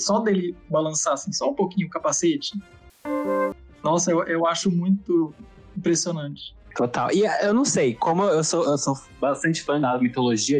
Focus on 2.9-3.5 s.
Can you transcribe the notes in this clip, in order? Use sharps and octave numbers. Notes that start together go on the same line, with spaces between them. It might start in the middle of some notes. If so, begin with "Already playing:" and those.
D4 C5
G3 C5